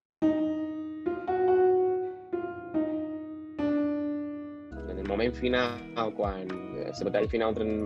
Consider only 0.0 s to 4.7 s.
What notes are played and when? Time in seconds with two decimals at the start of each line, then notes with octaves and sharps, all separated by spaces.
0.22 D#4
1.06 F4
1.27 F#4
1.48 F#4
2.33 F4
2.74 D#4
3.59 D4